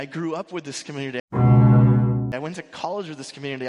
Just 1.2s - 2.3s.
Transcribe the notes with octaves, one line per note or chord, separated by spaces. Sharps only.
C#2 B2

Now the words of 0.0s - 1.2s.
I grew up with this community.